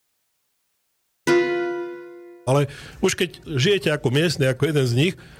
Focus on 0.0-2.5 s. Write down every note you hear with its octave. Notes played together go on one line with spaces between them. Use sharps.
F4 B4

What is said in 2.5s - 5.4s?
Ale už keď žijete ako miestne, ako jeden z nich,